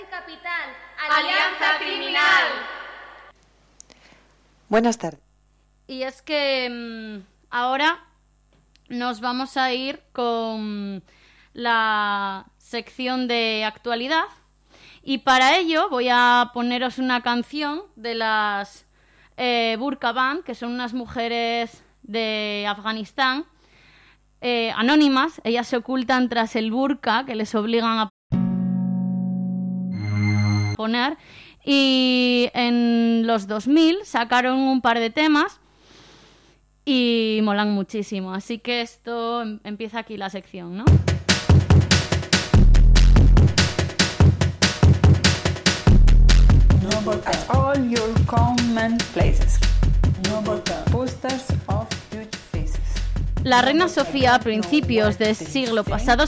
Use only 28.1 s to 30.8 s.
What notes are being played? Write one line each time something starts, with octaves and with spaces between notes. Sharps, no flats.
C3 F#3 A#3
G#2 C7